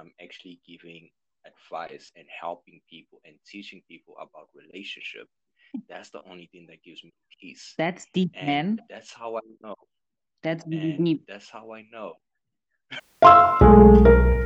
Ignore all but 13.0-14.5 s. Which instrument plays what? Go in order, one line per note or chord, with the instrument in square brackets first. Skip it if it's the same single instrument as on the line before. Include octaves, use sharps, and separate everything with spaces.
[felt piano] F5 C6 E6
[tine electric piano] B1 [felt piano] G#3 A3
[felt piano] A#4